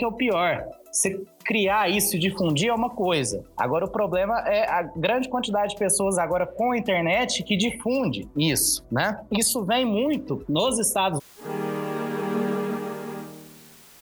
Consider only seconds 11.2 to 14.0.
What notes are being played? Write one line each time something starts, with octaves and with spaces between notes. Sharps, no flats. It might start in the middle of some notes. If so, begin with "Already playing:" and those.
D#3 G3 A#3 G#4